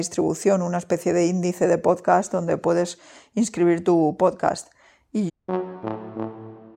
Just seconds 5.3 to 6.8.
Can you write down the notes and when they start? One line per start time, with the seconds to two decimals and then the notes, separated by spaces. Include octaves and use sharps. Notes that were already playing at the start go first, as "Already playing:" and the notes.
5.48 F#3
5.83 A2
6.16 A2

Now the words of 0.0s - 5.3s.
distribución, una especie de índice de podcast donde puedes inscribir tu podcast y